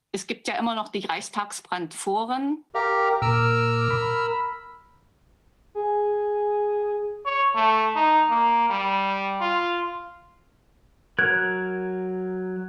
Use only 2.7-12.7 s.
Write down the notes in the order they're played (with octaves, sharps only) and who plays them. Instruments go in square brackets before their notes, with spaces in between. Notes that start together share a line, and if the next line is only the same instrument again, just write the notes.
[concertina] G4 A#4 [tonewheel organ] F5
[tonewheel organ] A#2 D6 [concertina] A#4 E6 F6
[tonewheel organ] B5
[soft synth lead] G#4
[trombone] C#5
A3
D#4
A#3
G3
F4
[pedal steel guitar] F#3 A#4 F#6 [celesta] G#6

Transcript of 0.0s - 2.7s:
es gibt ja immer noch die Reichstagsbrandforen.